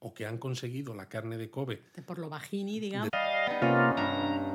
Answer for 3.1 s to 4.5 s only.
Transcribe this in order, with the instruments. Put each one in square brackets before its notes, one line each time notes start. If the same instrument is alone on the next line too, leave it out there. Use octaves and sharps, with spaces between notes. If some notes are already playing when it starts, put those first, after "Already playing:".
[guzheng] G3 [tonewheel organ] D#5 F5
[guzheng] B3 D#4
[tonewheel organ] C3 A#3 F4 [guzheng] C#4
[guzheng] G2 [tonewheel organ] A#5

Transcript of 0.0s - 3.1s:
O que han conseguido la carne de Kobe. De por lo bajini, digamos.